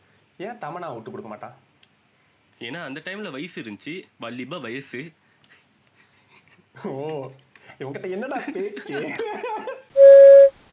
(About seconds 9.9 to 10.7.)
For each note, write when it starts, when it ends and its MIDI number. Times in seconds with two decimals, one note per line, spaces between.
9.97 10.45 73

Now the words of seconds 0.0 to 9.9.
ஏன் தமனா விட்டு கொடுக்க மாட்டான்? ஏன்னா அந்த டைம்ல வயசு இருந்துச்சு. வல்லிப வயசு. ஓ இவங்கிட்ட என்னடா பேச்சு?